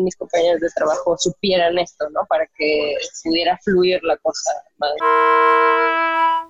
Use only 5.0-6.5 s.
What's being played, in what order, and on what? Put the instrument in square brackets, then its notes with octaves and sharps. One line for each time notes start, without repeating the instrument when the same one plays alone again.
[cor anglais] E4 [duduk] A#4 [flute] C6
[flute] B5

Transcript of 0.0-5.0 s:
mis compañeros de trabajo supieran esto, ¿no? Para que pudiera fluir la cosa más